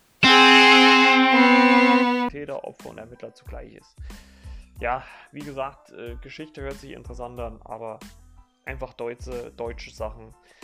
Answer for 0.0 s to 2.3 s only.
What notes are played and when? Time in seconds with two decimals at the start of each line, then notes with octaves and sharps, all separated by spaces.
0.24 C4 G#4 F#5
1.32 B3